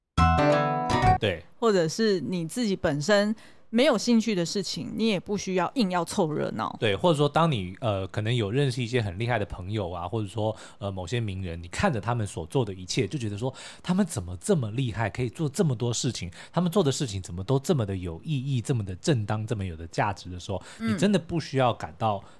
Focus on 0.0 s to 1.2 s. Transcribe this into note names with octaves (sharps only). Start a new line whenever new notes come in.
E2 E5 F#5 C6
D3 G3 D4
E3 B3
G2 B2 D#4 D5 B5
E1 A2 C3 F#4 G5